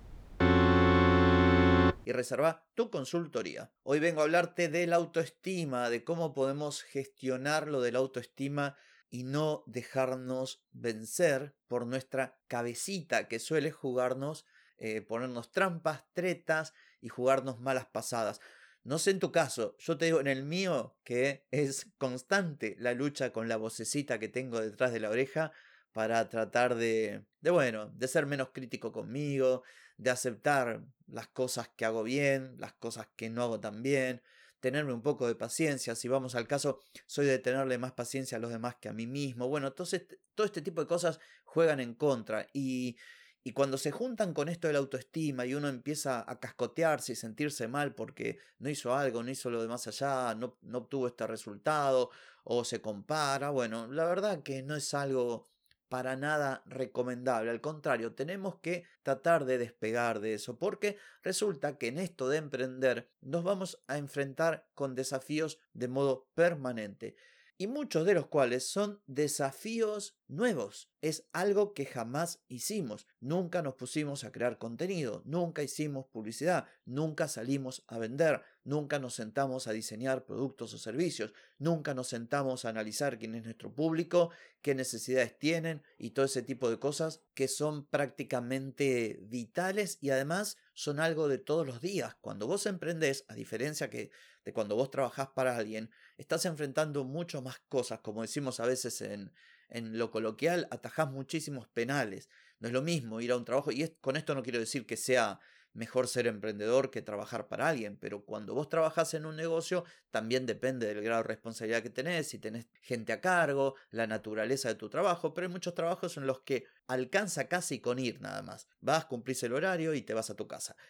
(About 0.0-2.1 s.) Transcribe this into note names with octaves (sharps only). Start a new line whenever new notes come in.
F2 C4 C#4 F#4 A4